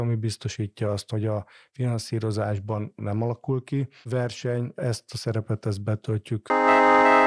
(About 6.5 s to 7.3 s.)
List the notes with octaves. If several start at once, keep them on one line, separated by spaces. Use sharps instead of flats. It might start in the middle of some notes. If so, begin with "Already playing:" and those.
Already playing: C4 D#4 G#4
E5
E5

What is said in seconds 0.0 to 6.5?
ami biztosítja azt, hogy a finanszírozásban nem alakul ki verseny, ezt a szerepet ezt betöltjük